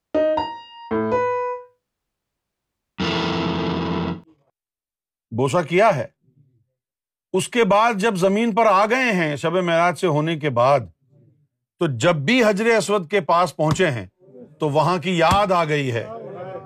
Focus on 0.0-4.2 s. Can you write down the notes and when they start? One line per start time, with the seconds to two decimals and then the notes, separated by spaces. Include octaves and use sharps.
0.14 D#4
0.37 A#5
0.91 A2
1.12 B4
3.00 F2 D#3 E3 A3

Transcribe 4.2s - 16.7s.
بوسا کیا ہے؟ اس کے بعد جب زمین پر آ گئے ہیں شب معراج سے ہونے کے بعد، تو جب بھی حجر اسود کے پاس پہنچے ہیں، تو وہاں کی یاد آ گئی ہے۔